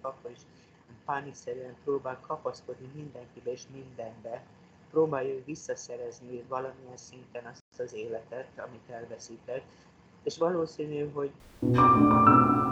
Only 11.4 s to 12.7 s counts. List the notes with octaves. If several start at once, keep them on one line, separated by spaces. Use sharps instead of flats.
B2
D6
A3 D4
D6
B2 E6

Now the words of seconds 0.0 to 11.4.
akkor is pániszerűen próbál kapaszkodni mindenkibe és mindenbe, próbálja visszaszerezni valamilyen szinten azt az életet, amit elveszített, és valószínű, hogy,